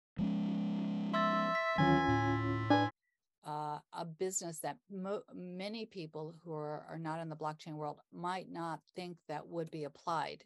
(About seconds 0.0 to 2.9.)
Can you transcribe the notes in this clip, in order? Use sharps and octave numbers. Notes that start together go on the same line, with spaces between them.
F3 G#3 C#4
E5 C6 E6 A6
B6
D2 D#3 E3 F#3 C#4 F4 G#5
A2
D4 B4 G#5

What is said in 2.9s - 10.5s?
uh, a business that mo- many people who are, are not in the blockchain world might not think that would be applied.